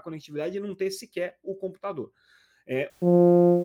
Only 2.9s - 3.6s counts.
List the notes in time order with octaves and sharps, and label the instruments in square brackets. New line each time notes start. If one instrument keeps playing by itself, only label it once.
[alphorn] F3